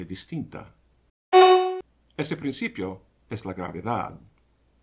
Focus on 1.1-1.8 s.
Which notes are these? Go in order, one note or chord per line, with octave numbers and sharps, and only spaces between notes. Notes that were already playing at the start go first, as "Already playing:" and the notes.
F#4